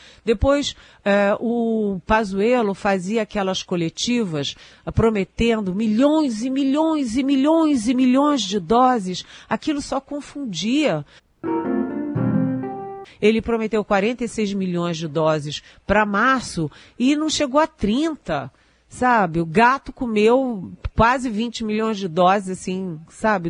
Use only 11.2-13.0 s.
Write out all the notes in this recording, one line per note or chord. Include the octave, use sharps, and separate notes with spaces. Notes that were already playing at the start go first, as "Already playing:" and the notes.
E4 F#4 A#4
A3 A#3 C4 F4
D4
B2 E3 G3 G#3 C4
C4
G4